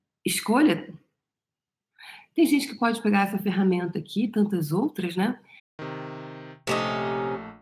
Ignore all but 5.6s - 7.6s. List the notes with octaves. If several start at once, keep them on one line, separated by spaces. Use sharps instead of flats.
C3 D#3
A#1 C3 A3 C#4 D#4 E7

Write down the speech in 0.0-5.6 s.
escolha? Tem gente que pode pegar essa ferramenta aqui, tantas outras, né?